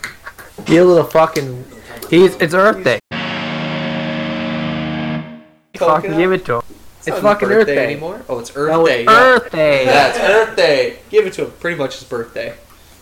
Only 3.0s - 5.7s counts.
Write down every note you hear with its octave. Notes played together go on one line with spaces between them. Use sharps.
D#2 F#3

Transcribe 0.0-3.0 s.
Be a little fucking. He's it's Earth He's Day.